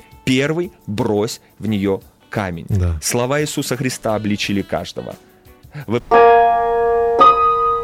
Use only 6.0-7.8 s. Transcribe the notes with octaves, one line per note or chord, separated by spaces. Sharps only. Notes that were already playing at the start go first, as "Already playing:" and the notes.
A#3 G#5
B5 D#6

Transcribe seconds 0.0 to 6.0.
Первый брось в нее камень. Да. Слова Иисуса Христа обличили каждого. Вы